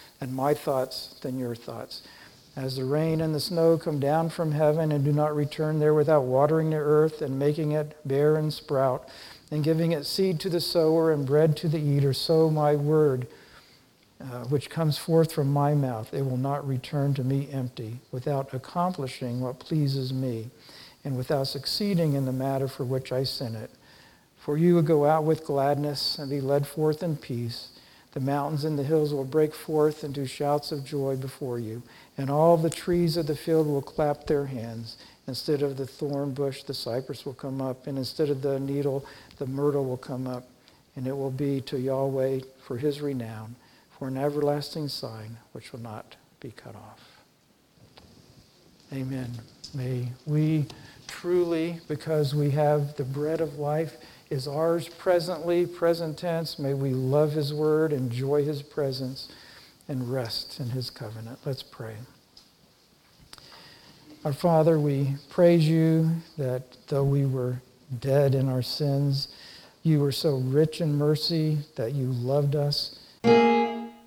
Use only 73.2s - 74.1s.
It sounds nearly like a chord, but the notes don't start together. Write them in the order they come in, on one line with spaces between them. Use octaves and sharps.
A#3 G#4 E4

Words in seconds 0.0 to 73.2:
and my thoughts than your thoughts. As the rain and the snow come down from heaven and do not return there without watering the earth and making it bear and sprout, and giving it seed to the sower and bread to the eater, so my word, uh, which comes forth from my mouth, it will not return to me empty, without accomplishing what pleases me, and without succeeding in the matter for which I sent it. For you will go out with gladness and be led forth in peace. The mountains and the hills will break forth into shouts of joy before you, and all the trees of the field will clap their hands. Instead of the thorn bush, the cypress will come up, and instead of the needle, the myrtle will come up, and it will be to Yahweh for his renown, for an everlasting sign which will not be cut off. Amen. May we truly, because we have the bread of life, is ours presently, present tense. May we love his word, enjoy his presence, and rest in his covenant. Let's pray. Our Father, we praise you that though we were dead in our sins, you were so rich in mercy that you loved us